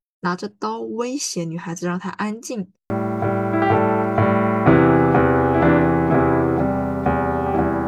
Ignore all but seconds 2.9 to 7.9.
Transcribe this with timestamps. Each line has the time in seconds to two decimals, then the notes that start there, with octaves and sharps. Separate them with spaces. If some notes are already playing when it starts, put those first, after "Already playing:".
Already playing: A2 G3
3.22 A2 G3
3.53 E4
3.62 G4
3.70 A2 G3 A4
4.18 A2 G3
4.66 E2 C3 E3 E4
5.14 E2 C3 E3
5.54 E4
5.62 E2 C3 E3 D4
6.10 E2 C3 E3 E4
6.58 E2 C3 G3
7.06 E2 C3 G3
7.46 G4
7.54 E2 C3 G3 E4